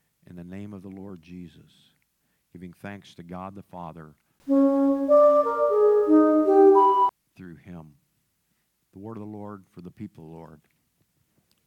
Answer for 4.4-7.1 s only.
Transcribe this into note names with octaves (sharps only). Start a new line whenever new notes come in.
C#4
D5
A#4
G#4
D#4
G4
B5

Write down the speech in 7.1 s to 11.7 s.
through him. The word of the Lord for the people, Lord.